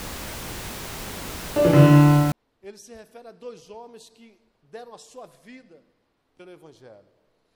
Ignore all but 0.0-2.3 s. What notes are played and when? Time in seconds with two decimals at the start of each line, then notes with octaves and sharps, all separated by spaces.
1.56 D4
1.65 E3
1.73 D3